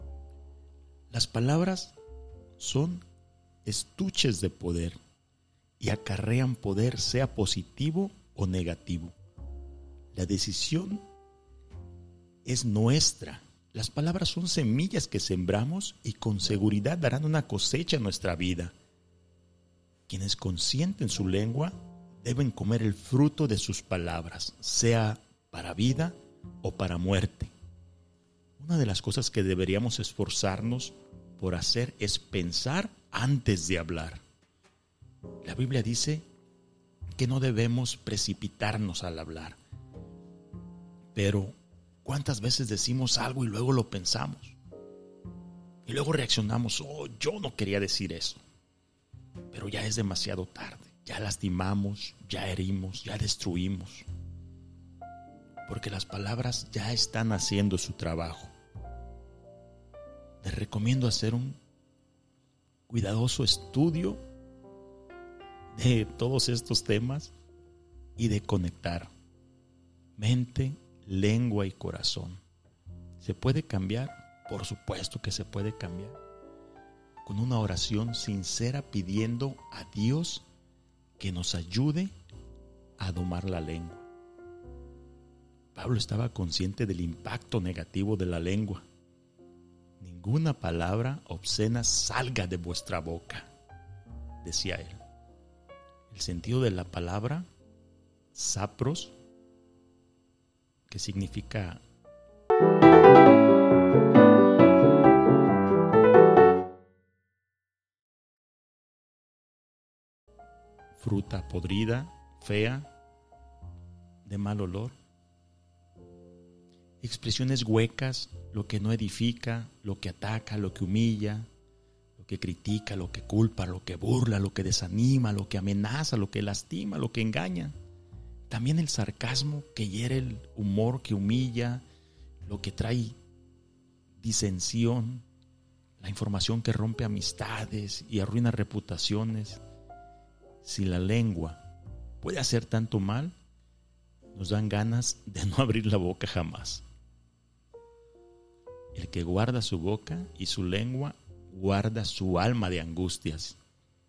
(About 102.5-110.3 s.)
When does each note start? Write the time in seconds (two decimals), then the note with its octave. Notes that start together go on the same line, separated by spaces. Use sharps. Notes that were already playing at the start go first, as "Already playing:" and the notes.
Already playing: F#4 A4
102.60 E3 G3
102.82 E2 E4 G4
102.92 F#4 A4
103.04 C#3 G3 G4 B4
103.15 E4 G4
103.26 A2 C#4 E4
103.48 G3
103.71 F#2
103.92 C#3 F#3 A3
104.14 A2 B3 D4
104.37 G3
104.59 F#2 C#4 E4
104.82 D3 F#3 A3
105.04 C#2 E4 G4
105.26 C#3 F#3 A3
105.48 G2
105.70 E3 G3
105.92 A2 A4
106.04 B4
106.14 E3 G3 F#4 A4
106.37 F#2 F#4 A4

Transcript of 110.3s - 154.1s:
fruta podrida, fea, de mal olor. Expresiones huecas, lo que no edifica, lo que ataca, lo que humilla, lo que critica, lo que culpa, lo que burla, lo que desanima, lo que amenaza, lo que lastima, lo que engaña. También el sarcasmo que hiere el humor que humilla, lo que trae disensión, la información que rompe amistades y arruina reputaciones. Si la lengua puede hacer tanto mal, nos dan ganas de no abrir la boca jamás. El que guarda su boca y su lengua guarda su alma de angustias.